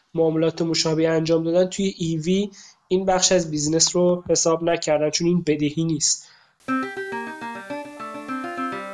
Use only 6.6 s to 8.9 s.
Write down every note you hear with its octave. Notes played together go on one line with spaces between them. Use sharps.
C4
G4
G4
A#3
D#4
A#3
G3
D4
D4
A3
D4
C4
F4
C4
G3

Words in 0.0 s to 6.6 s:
معاملات مشابه انجام دادن. توی EV این بخش از business رو حساب نکردن چون این بدهی نیست.